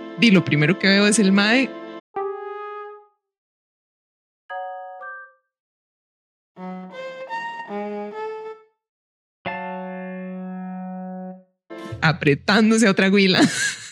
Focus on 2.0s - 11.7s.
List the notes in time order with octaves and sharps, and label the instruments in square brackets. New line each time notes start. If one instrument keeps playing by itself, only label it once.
[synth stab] G4 [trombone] G#4
[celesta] C#5 F#5 A#5 D#6 G#6 F#7
C5 D6 G6
[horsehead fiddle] F#3
C5
A#5
G#3
A4
[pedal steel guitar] F#3 F5 A5